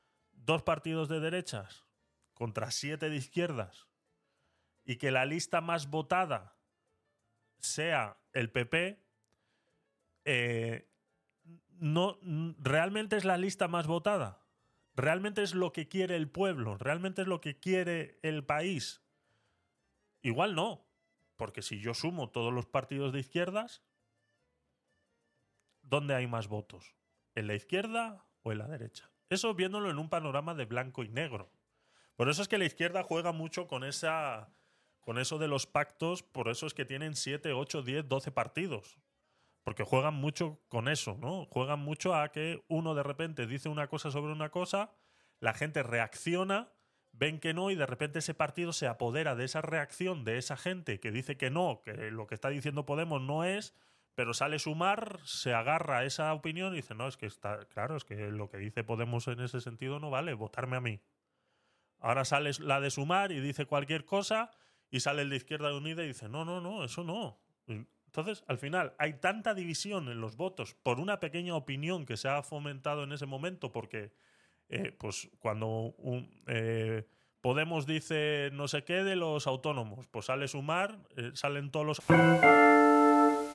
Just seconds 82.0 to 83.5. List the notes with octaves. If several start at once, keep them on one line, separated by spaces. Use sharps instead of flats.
E3 C5 F#5
D4 A4 F5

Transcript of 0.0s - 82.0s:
dos partidos de derechas contra siete de izquierdas y que la lista más votada sea el PP, eh, no, realmente es la lista más votada. Realmente es lo que quiere el pueblo. Realmente es lo que quiere el país. Igual no. Porque si yo sumo todos los partidos de izquierdas, ¿dónde hay más votos? ¿En la izquierda o en la derecha? Eso viéndolo en un panorama de blanco y negro. Por eso es que la izquierda juega mucho con esa con eso de los pactos, por eso es que tienen 7, 8, 10, 12 partidos. Porque juegan mucho con eso, ¿no? Juegan mucho a que uno de repente dice una cosa sobre una cosa, la gente reacciona ven que no y de repente ese partido se apodera de esa reacción de esa gente que dice que no, que lo que está diciendo Podemos no es, pero sale Sumar, se agarra a esa opinión y dice, no, es que está claro, es que lo que dice Podemos en ese sentido no vale, votarme a mí. Ahora sale la de Sumar y dice cualquier cosa y sale el de Izquierda Unida y dice, no, no, no, eso no. Entonces, al final, hay tanta división en los votos por una pequeña opinión que se ha fomentado en ese momento porque eh, pues cuando eh, Podemos dice no sé qué de los autónomos, pues sale Sumar, eh, salen todos los